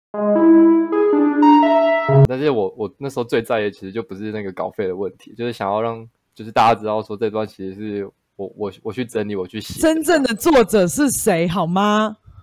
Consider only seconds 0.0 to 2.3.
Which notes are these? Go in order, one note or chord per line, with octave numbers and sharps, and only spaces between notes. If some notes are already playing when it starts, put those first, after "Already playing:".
G#3
E4
G#4
D4
A#5
E5
C#3